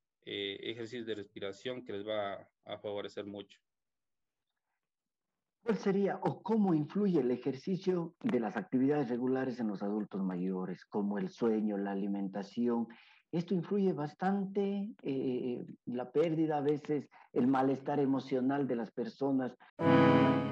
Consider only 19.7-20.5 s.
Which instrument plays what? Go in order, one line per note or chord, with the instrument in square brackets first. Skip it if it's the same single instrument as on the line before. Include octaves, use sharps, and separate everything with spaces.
[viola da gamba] G#2 C#3 A3 [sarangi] E3 [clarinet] C4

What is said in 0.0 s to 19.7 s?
eh, ejercicios de respiración que les va a, favorecer mucho. ¿Cuál sería o cómo influye el ejercicio de las actividades regulares en los adultos mayores, como el sueño, la alimentación? Esto influye bastante, eh, la pérdida, a veces el malestar emocional de las personas